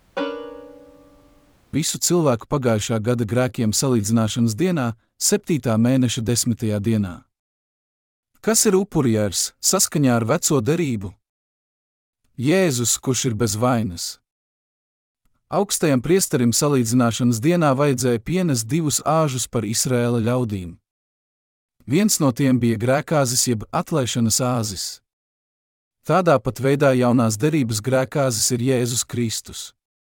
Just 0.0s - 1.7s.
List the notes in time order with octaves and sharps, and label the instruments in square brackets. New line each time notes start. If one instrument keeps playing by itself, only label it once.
[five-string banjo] C#4 D4 A#4 B4 C#5